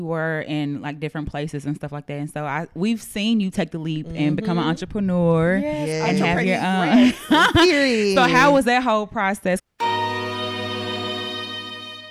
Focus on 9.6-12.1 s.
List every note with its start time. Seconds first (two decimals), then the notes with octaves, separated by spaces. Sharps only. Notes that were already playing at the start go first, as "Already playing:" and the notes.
9.80 G#2 B3 D#4 F#4 A#4 D#5